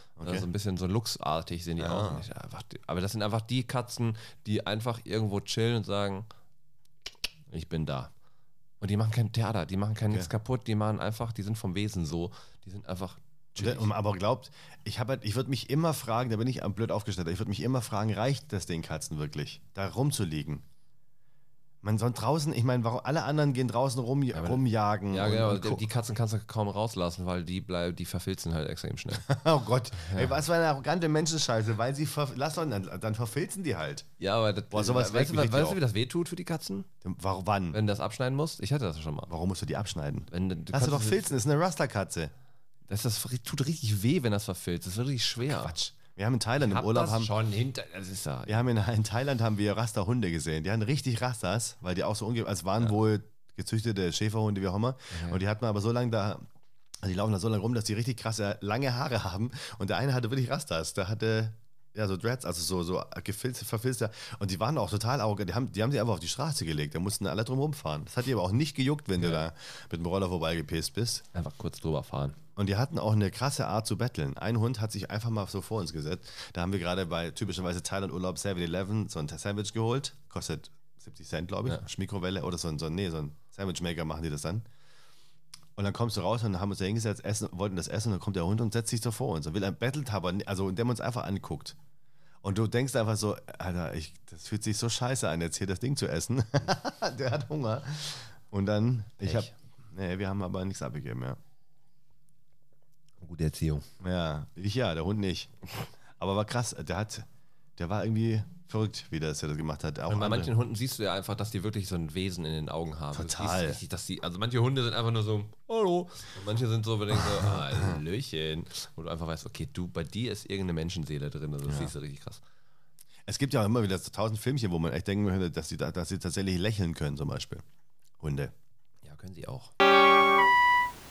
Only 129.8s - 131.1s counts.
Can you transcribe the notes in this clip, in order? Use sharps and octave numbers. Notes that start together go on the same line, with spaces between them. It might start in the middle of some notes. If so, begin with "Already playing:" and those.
Already playing: G3 C#4 G4
C#6
B5